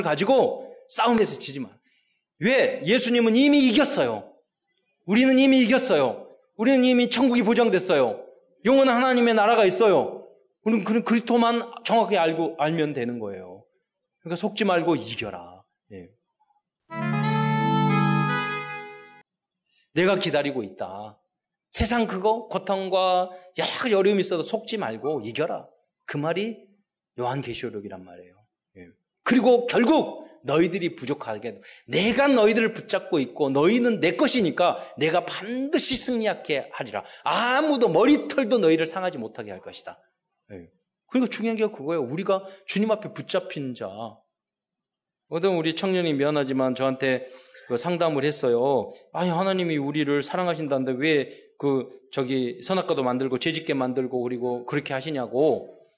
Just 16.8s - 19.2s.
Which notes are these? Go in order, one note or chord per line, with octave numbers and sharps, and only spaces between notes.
D3 F#3 A3 E4
F4
G#4
A4
D3 G3 B3 E4
G#4
B4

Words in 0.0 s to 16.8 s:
가지고 싸움에서 지지 마. 왜? 예수님은 이미 이겼어요. 우리는 이미 이겼어요. 우리는 이미 천국이 보장됐어요. 영원한 하나님의 나라가 있어요. 우리는 그런 그리스도만 정확히 알고 알면 되는 거예요. 그러니까 속지 말고 이겨라. 예.